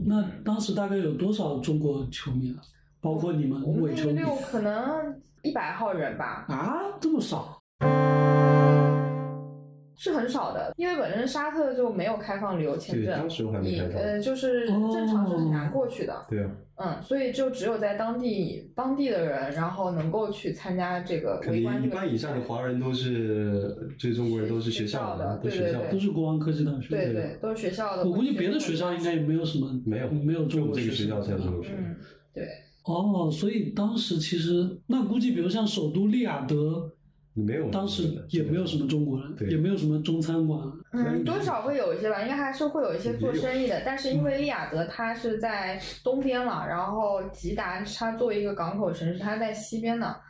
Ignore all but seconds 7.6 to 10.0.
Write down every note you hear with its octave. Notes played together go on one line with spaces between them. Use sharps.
D3 C4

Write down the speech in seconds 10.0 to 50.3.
是很少的，因为本身沙特就没有开放旅游签证对当，时我还没你开放呃就是正常是很难过去的，对啊，嗯，所以就只有在当地当地的人，然后能够去参加这个肯定一围观这个半以上的华人都是这中国人都是学校的对学校对都是国王科技大学。对对，都是学校的。我估计别的学校应该也没有什么，没有没有中国就我们这个学校才有中。学校。嗯，对，哦，所以当时其实那估计，比如像首都利雅得，没有当时也没有什么中国人，对也没有什么中餐馆。嗯，多少会有一些吧，应该还是会有一些做生意的。但是因为利雅得它是在东边嘛，然后吉达它作为一个港口城市，它在西边呢。